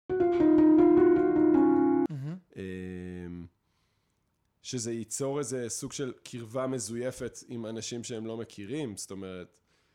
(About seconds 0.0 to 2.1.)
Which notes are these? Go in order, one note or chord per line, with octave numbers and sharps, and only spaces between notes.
F#4
F4
D#4
D#4
F4
F#4
F4
D#4
C#4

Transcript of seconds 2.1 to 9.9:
Mm-hmm. שזה ייצור איזה סוג של קרבה מזויפת עם אנשים שהם לא מכירים, זאת אומרת,